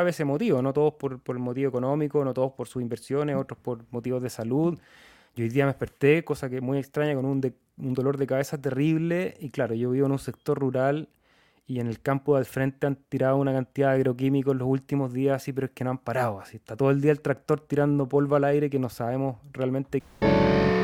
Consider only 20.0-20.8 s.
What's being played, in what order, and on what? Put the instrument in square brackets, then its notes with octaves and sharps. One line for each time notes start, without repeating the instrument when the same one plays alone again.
[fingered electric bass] G1 C#3 G#3 [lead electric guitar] F#3 A4 [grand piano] D4 E4 C#5